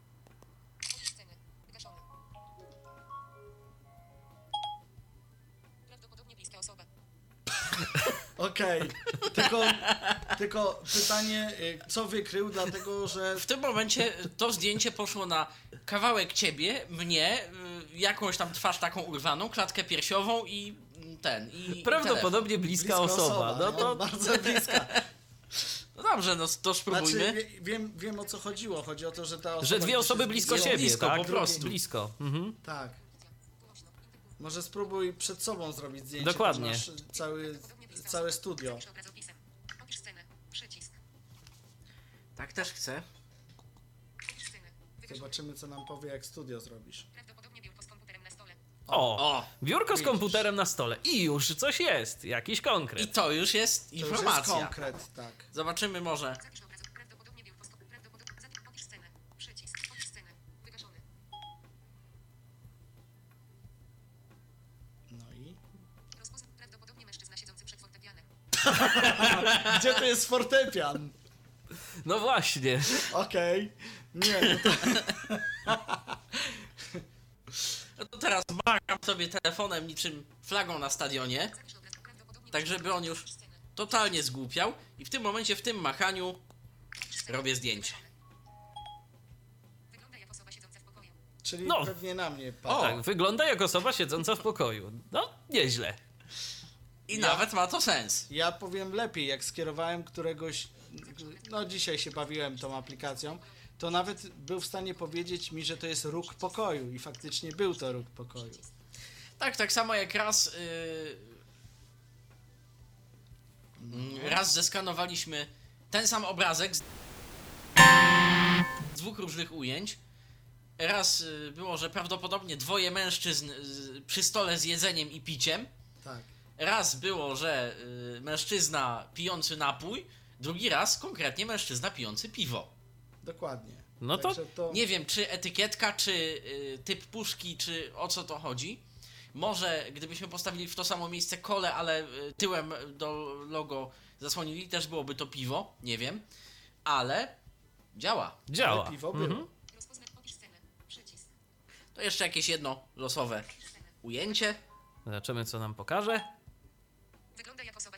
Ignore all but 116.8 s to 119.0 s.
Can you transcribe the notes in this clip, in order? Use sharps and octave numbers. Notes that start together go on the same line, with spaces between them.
F3 F#3 C4 A#5 A6